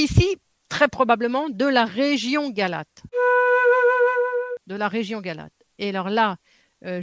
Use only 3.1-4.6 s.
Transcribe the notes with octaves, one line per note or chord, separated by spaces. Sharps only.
B4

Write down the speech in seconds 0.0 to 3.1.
ici très probablement de la région Galate,